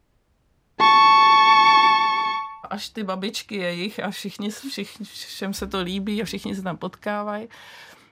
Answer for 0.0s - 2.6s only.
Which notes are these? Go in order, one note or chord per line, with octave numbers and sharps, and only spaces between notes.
A5 C#6